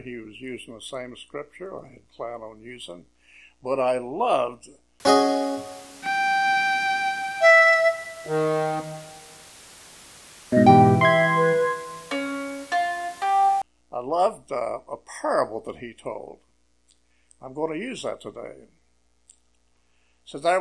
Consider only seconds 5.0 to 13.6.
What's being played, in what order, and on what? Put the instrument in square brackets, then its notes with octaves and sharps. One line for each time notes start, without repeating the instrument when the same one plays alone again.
[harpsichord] C#4 F#4 G#4 D#5
[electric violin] G5
[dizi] E5
[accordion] D#3
[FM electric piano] G#2 B2 [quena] D#5
[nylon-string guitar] E3 G5 [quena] G4
[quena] E5 [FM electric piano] C6 G#6
[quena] B4
[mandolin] C#4
F4
G4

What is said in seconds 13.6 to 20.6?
I loved uh, a parable that he told. I'm going to use that today. So there